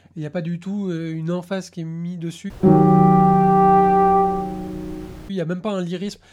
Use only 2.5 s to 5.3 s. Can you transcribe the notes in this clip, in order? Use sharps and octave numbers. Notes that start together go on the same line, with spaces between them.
D#3 F#3 G4